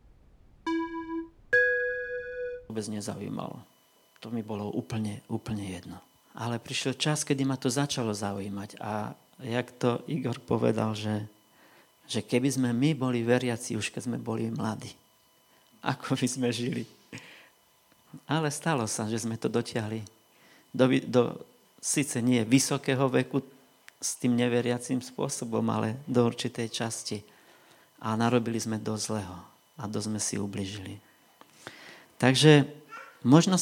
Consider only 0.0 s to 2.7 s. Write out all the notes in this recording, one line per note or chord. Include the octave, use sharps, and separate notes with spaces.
E4
B4 G#6